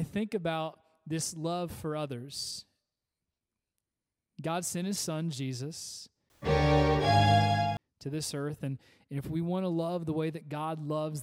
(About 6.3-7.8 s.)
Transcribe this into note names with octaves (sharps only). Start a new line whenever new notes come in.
D2 D3 G4 A#4 C#5
G#1 F5 G#5 G#6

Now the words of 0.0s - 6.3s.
think about this love for others God sent his son, Jesus,